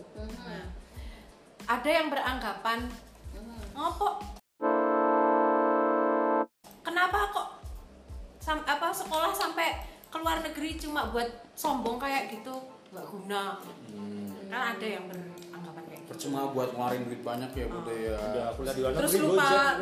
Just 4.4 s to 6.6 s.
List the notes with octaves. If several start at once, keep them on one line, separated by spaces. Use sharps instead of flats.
A#3 D4 E4 A4 C5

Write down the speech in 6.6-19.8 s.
kenapa kok sam- apa sekolah sampai ke luar negeri cuma buat sombong kayak gitu? Nggak guna. Hmm. kan ada yang beranggapan kayak gitu. Percuma buat ngeluarin duit banyak ya Bude ya. Udah kuliah di luar terus negeri, lupa Gojek.